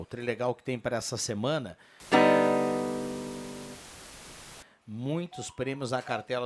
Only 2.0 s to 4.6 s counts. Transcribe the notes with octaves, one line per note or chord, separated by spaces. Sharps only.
D3 G3 B3 D#4